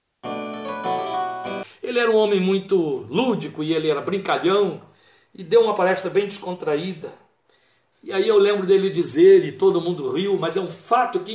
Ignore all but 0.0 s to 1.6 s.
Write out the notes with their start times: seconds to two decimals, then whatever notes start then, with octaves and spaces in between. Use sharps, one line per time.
0.24 B2 A3 D4
0.54 A4
0.65 C#5
0.68 B4
0.84 B2 F#3 B3 E4 A4
0.99 G4
1.06 E4
1.13 F#4
1.44 B2 G3 B3 E4